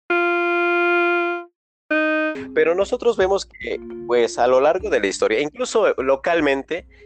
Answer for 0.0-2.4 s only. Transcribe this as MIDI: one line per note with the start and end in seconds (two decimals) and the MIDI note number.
0.10 1.41 65
1.91 2.30 63